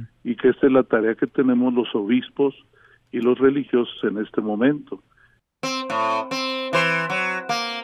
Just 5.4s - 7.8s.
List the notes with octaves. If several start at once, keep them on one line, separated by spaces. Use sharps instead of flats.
C4
A2
C4
E3 C5
F#3
A#3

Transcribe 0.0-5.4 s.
y que esta es la tarea que tenemos los obispos y los religiosos en este momento.